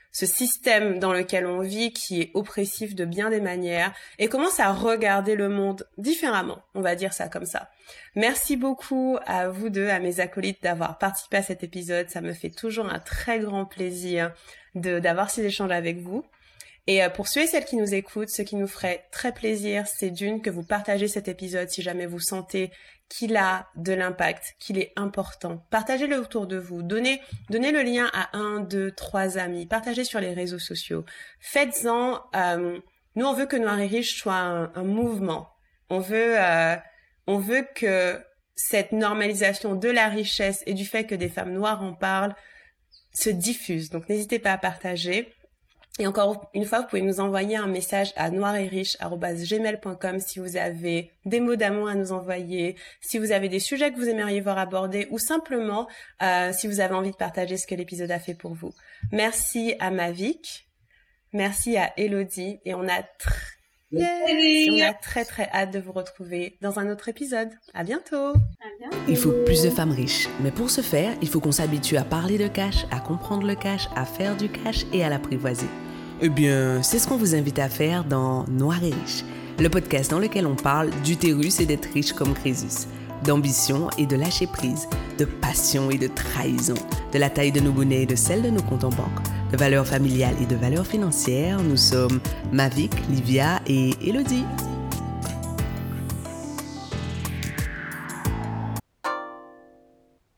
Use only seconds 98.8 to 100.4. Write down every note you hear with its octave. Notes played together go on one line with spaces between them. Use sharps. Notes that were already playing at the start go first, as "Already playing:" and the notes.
D#3 C4 F4 D5